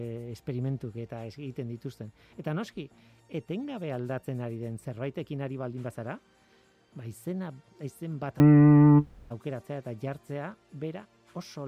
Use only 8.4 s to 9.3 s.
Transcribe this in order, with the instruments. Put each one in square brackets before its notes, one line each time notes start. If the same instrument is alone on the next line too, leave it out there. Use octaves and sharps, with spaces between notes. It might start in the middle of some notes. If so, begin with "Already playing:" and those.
Already playing: [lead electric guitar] D3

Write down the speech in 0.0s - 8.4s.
esperimentuk eta egiten dituzten. Eta noski, etengabe aldatzen ari den zerbaitekin ari baldin bazara, ba izena, izen bat